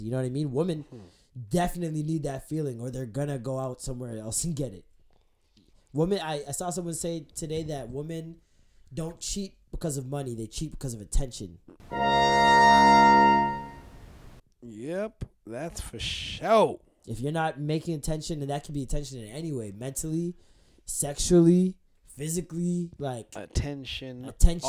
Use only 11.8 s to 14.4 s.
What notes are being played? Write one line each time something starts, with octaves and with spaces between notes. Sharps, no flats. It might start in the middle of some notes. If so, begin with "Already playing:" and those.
C#2 F5 A#5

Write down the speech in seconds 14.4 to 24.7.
Yep, that's for sure. If you're not making attention, and that can be attention in any way, mentally, sexually, physically, like Attention, Attention.